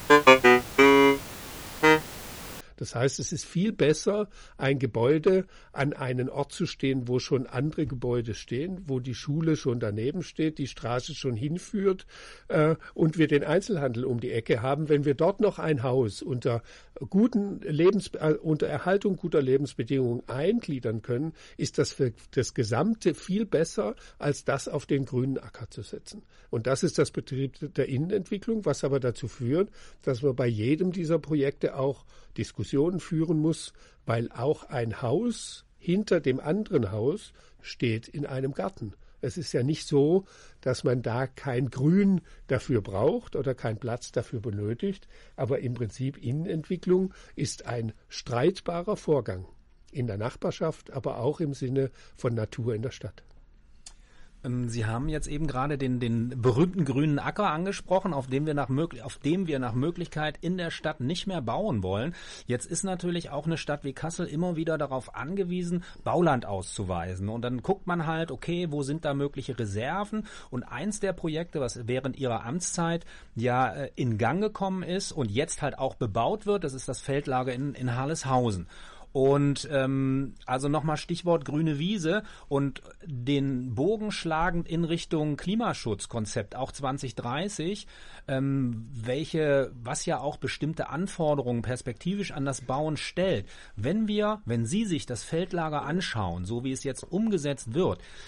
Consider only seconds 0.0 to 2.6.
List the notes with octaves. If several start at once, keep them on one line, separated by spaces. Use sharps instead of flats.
D3
C3
B2
C#3
D#3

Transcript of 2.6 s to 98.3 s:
Das heißt, es ist viel besser, ein Gebäude an einen Ort zu stehen, wo schon andere Gebäude stehen, wo die Schule schon daneben steht, die Straße schon hinführt äh, und wir den Einzelhandel um die Ecke haben. Wenn wir dort noch ein Haus unter guten Lebens äh, unter Erhaltung guter Lebensbedingungen eingliedern können, ist das für das Gesamte viel besser, als das auf den grünen Acker zu setzen. Und das ist das Betrieb der Innenentwicklung, was aber dazu führt, dass man bei jedem dieser Projekte auch Diskussionen führen muss, weil auch ein Haus hinter dem anderen Haus steht in einem Garten. Es ist ja nicht so, dass man da kein Grün dafür braucht oder keinen Platz dafür benötigt, aber im Prinzip Innenentwicklung ist ein streitbarer Vorgang in der Nachbarschaft, aber auch im Sinne von Natur in der Stadt. Ähm, Sie haben jetzt eben gerade den, den berühmten grünen Acker angesprochen, auf dem wir nach auf dem wir nach Möglichkeit in der Stadt nicht mehr bauen wollen. Jetzt ist natürlich auch eine Stadt wie Kassel immer wieder darauf angewiesen, Bauland auszuweisen. Und dann guckt man halt, okay, wo sind da mögliche Reserven? Und eins der Projekte, was während Ihrer Amtszeit ja äh, in Gang gekommen ist und jetzt halt auch bebaut wird, das ist das Feldlager in, in Harleshausen. Und ähm, also nochmal Stichwort grüne Wiese und den Bogen schlagend in Richtung Klimaschutzkonzept, auch 2030, ähm, welche, was ja auch bestimmte Anforderungen perspektivisch an das Bauen stellt. Wenn wir, wenn Sie sich das Feldlager anschauen, so wie es jetzt umgesetzt wird,